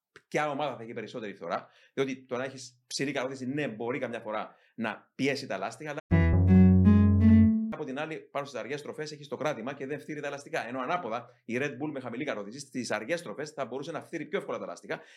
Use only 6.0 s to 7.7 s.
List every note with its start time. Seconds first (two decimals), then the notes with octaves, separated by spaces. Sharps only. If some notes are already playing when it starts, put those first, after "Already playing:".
6.12 F#2 E3
6.22 E2
6.33 F#2
6.48 F#3
6.85 G#3
7.21 A3